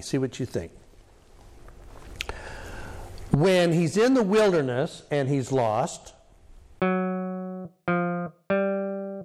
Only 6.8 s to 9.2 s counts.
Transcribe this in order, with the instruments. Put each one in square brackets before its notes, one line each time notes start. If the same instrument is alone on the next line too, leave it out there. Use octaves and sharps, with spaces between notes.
[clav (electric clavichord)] F#3
F3
G3